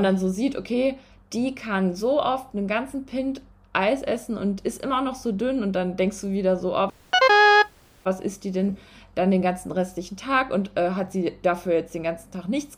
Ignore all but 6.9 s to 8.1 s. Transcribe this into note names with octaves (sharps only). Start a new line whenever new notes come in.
F#5
C5
G#4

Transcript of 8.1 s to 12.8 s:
was isst die denn dann den ganzen restlichen Tag und äh, hat sie dafür jetzt den ganzen Tag nichts